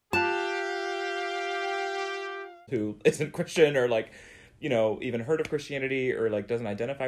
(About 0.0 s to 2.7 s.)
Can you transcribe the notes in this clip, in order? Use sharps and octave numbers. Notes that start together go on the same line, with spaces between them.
F4 G4 F5 A5 F#6 F7